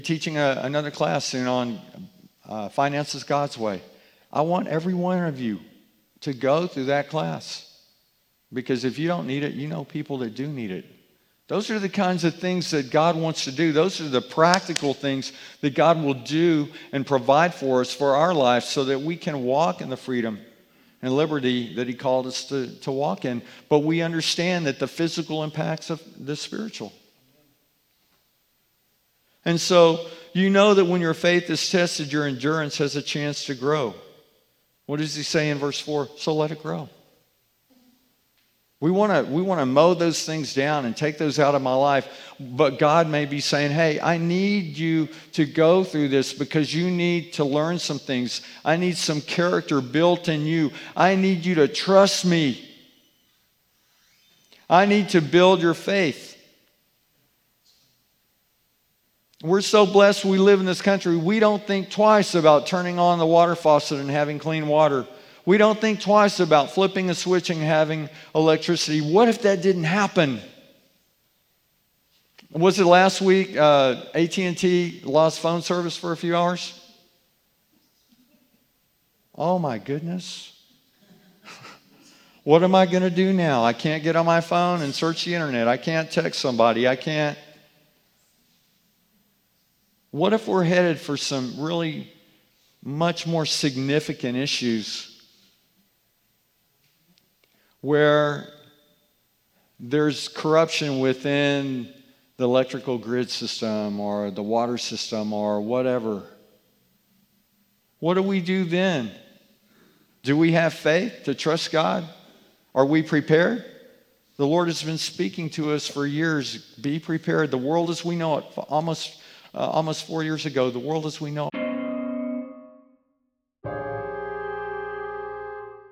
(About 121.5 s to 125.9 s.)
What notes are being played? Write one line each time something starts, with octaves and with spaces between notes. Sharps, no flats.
B3 C#4 C5 D#5
A#1 G4 G#4 C5 C#5 F5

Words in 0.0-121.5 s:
teaching a, another class soon on uh, Finances God's Way. I want every one of you to go through that class. Because if you don't need it, you know people that do need it. Those are the kinds of things that God wants to do. Those are the practical things that God will do and provide for us for our life so that we can walk in the freedom and liberty that He called us to, to walk in. But we understand that the physical impacts of the spiritual. And so you know that when your faith is tested, your endurance has a chance to grow. What does he say in verse 4? So let it grow. We want to we want to mow those things down and take those out of my life. But God may be saying, "Hey, I need you to go through this because you need to learn some things. I need some character built in you. I need you to trust me. I need to build your faith." We're so blessed we live in this country. We don't think twice about turning on the water faucet and having clean water. We don't think twice about flipping a switch and having electricity. What if that didn't happen? Was it last week uh, AT&T lost phone service for a few hours? Oh my goodness. what am I going to do now? I can't get on my phone and search the internet. I can't text somebody. I can't. What if we're headed for some really much more significant issues where there's corruption within the electrical grid system or the water system or whatever. What do we do then? Do we have faith to trust God? Are we prepared? The Lord has been speaking to us for years. Be prepared. The world as we know it, almost, uh, almost four years ago, the world as we know